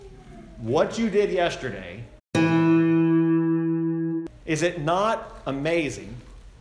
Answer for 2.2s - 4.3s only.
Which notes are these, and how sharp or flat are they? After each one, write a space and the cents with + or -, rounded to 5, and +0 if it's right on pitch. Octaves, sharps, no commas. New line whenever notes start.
E3 -5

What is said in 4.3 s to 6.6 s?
is it not amazing